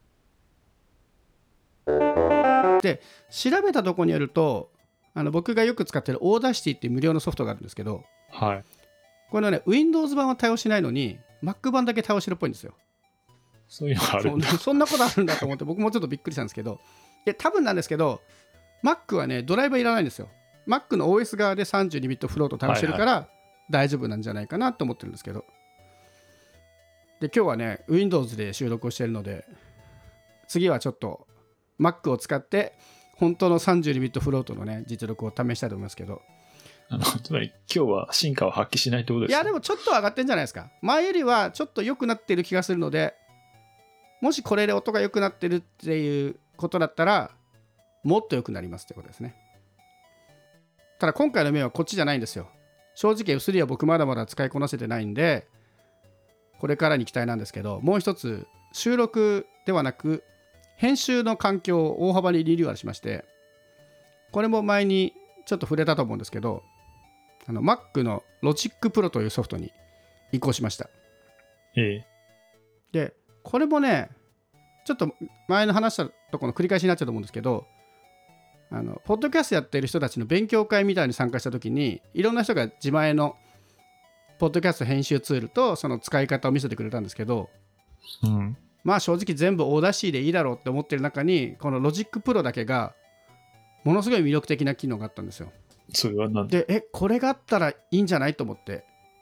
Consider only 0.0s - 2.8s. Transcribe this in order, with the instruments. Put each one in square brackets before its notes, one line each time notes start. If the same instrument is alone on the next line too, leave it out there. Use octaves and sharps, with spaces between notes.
[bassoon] D2
D4
E2
D4
C4
F#3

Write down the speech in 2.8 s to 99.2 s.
で調べたところによると あの僕がよく使ってる Audacity っていう無料のソフトがあるんですけどはい。これはね Windows 版は対応しないのに Mac 版だけ対応してるっぽいんですよ。そういうのがあるんだ。そそんなことあるんだと思って僕もちょっとびっくりしたんですけどで多分なんですけど Mac はねドライバーいらないんですよ。Mac の OS 側で32ビット float 対応してるから 大丈夫なんじゃないかなと思ってるんですけど。で今日はね Windows で収録をしてるので 次はちょっと Mac を使って 本当の32ビットフロートのね実力を試したいと思いますけど。あの、つまり今日は進化を発揮しないってことですか？いやでもちょっと上がってんじゃないですか。前よりはちょっと良くなってる気がするのでもしこれで音が良くなってるっていうことだったらもっと良くなりますってことですね。ただ今回の面はこっちじゃないんですよ。正直 F3 は僕まだまだ使いこなせてないんで これからに期待なんですけどもう一つ収録ではなく編集の環境を大幅にリニューアルしましてこれも前にちょっと触れたと思うんですけど あの Mac の Logic Pro というソフトに 移行しましたええ。でこれもねちょっと前の話したところの繰り返しになっちゃうと思うんですけどあのポッドキャストやってる人たちの勉強会みたいに参加した時にいろんな人が自前のポッドキャスト編集ツールとその使い方を見せてくれたんですけどうん。まあ正直全部 Audacity でいいだろうって思ってる中にこの Logic Pro だけが ものすごい魅力的な機能があったんですよ。それはなんででえこれがあったらいいんじゃないと思って